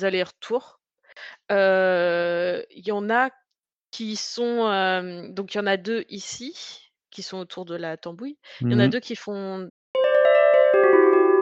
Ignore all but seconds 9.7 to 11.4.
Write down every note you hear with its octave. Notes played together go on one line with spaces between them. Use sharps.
C5
D5
D5
E5
D5
C5
G4
F#4
E4
F#4
G4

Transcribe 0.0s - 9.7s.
allers-retours. Il y en a qui sont, donc il y en a deux ici qui sont autour de la tambouille. Il y en a Mhm. deux qui font